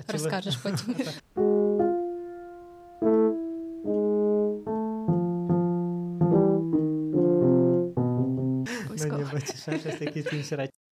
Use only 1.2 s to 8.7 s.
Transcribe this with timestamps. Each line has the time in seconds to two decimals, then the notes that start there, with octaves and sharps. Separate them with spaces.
1.37 G#3 F#4
1.79 F4
3.02 A3 E4
3.85 G#3 D#4
4.67 A3
5.08 F3
5.49 F3
6.21 F3
6.31 E3 G3
6.73 D#3
7.14 D3 F3
7.41 C3
7.97 B2
8.17 C3
8.37 C3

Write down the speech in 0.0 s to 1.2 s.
Розкажеш потім.